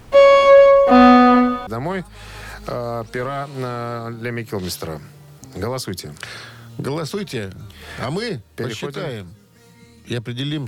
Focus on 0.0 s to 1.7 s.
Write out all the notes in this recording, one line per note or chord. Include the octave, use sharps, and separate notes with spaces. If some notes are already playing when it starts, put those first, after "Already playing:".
C#5
B3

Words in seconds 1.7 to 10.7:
домой» э, пера э, Леми Килмистера. Голосуйте. Голосуйте, а мы Переходим. посчитаем и определим